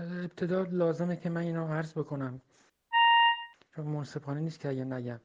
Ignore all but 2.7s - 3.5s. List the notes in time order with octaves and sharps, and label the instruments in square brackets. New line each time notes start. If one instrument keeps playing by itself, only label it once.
[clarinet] A#5